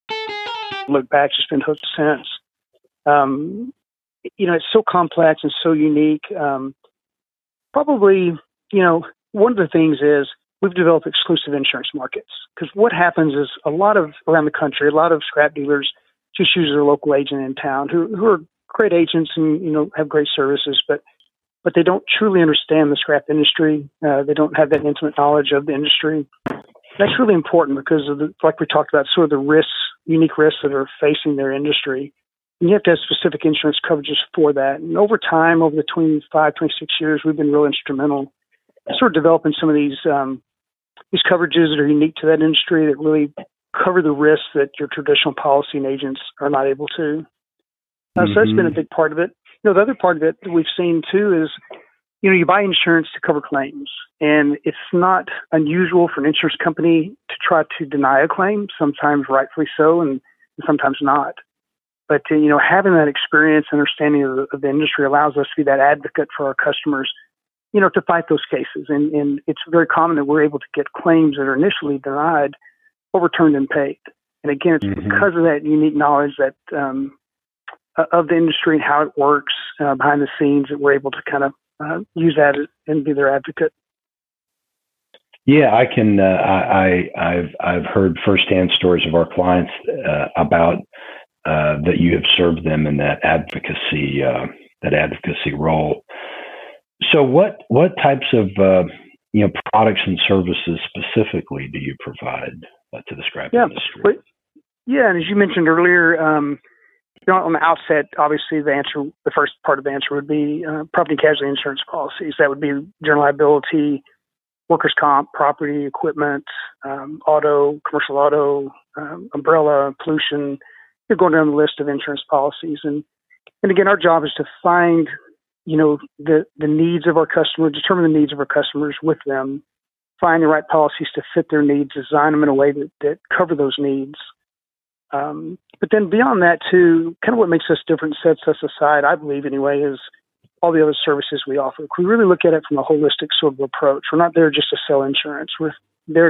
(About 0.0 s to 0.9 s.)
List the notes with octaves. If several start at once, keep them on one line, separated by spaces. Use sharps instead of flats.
A4
G#4
A#4
A4
G#4
G4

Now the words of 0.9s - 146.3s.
looked back, just been hooked since. Um, you know, it's so complex and so unique. Um, probably, you know, one of the things is we've developed exclusive insurance markets because what happens is a lot of around the country, a lot of scrap dealers just use their local agent in town who, who are great agents and you know have great services, but but they don't truly understand the scrap industry. Uh, they don't have that intimate knowledge of the industry. That's really important because of the, like we talked about, sort of the risks, unique risks that are facing their industry. And you have to have specific insurance coverages for that. And over time, over the 25, 26 years, we've been real instrumental in sort of developing some of these um, these coverages that are unique to that industry that really cover the risks that your traditional policy and agents are not able to. Uh, mm-hmm. So that's been a mm-hmm. big part of it. You know, the other part of it that we've seen too is, you know, you buy insurance to cover claims, and it's not unusual for an insurance company to try to deny a claim, sometimes rightfully so, and sometimes not. But uh, you know, having that experience, understanding of the, of the industry allows us to be that advocate for our customers you know, to fight those cases. And, and it's very common that we're able to get claims that are initially denied overturned and paid. And again, it's mm-hmm. because of that unique knowledge that um, of the industry and how it works uh, behind the scenes that we're able to kind of uh, use that and be their advocate. Yeah, I can. Uh, I, I have I've heard firsthand stories of our clients uh, about uh, that you have served them in that advocacy uh, that advocacy role. So, what what types of you know products and services specifically do you provide? uh, to the scrap yeah. industry. But, yeah, and as you mentioned earlier, um, you know, on the outset, obviously the answer, the first part of the answer would be uh, property casualty insurance policies. That would be general liability, workers' comp, property, equipment, um, auto, commercial auto, um, umbrella, pollution. You're going down the list of insurance policies, and and again, our job is to find, you know, the the needs of our customer, determine the needs of our customers with them, find the right policies to fit their needs, design them in a way that, that cover those needs. Um, but then beyond that, too, kind of what makes us different, sets us aside, I believe anyway, is all the other services we offer. We really look at it from a holistic sort of approach. We're not there just to sell insurance. We're there